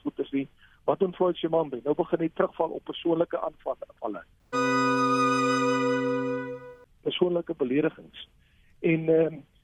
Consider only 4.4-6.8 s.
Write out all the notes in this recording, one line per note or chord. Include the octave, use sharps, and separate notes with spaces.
C3 B4 D#6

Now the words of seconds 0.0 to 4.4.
goeders nie, wat doen Floyd Shivambu? Nou begin hy terugval op persoonlike aanvalle,